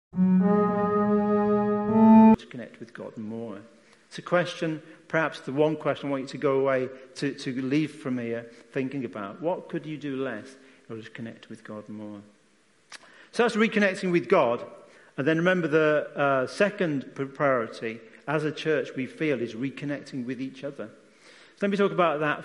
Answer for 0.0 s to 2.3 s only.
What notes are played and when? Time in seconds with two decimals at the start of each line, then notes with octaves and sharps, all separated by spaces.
0.15 F#3
0.44 G#3
0.73 G#3
1.90 A3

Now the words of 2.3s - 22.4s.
to connect with God more? It's a question, perhaps the one question I want you to go away to, to leave from here thinking about. What could you do less in order to connect with God more? So that's reconnecting with God. And then remember the uh, second priority as a church we feel is reconnecting with each other. So let me talk about that